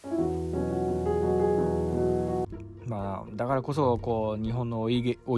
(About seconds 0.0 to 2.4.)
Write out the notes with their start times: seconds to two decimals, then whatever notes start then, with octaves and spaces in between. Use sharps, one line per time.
0.04 C#4
0.11 E4
0.18 E2 F#4
0.53 F#3 C#4
0.57 B2
0.71 F#4
0.88 E2
1.06 G#4
1.22 B2 F#3 F#4
1.40 G#4
1.58 E2
1.92 B2 F#3
2.28 F#4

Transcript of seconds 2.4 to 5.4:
まあ、だからこそこう日本のお家